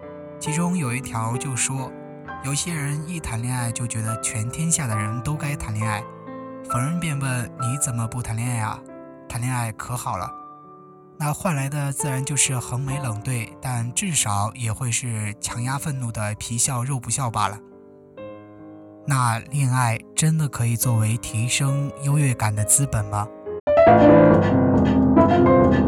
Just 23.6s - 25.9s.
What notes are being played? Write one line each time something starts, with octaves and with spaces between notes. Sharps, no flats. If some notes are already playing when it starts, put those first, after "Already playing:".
D5
E5
A1 F4 F5
D4 D5
E3
C5
G1
C3
E1
C3
G1 E4 E5
F4 F5
C3
C5 C6
E1